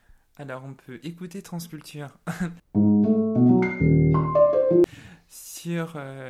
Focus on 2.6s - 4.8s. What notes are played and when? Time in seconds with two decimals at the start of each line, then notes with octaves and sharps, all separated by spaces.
2.75 G#2
3.04 A3
3.35 B2
3.49 F#3
3.62 C7
3.80 D#1
4.14 C6
4.35 D5
4.53 C5
4.70 F3